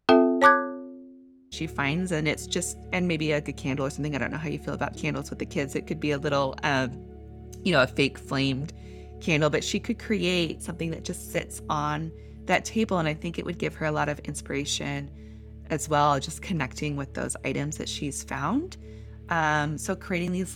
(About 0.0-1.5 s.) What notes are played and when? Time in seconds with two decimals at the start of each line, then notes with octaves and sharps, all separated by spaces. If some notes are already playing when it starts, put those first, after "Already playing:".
0.09 C4 F4 A4 E5 G5
0.42 C#5 A5 D6 F#6 G#6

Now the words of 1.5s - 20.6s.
she finds, and it's just, and maybe like a candle or something. I don't know how you feel about candles with the kids. It could be a little, um, you know, a fake flamed candle, but she could create something that just sits on that table, and I think it would give her a lot of inspiration as well, just connecting with those items that she's found. Um, so creating these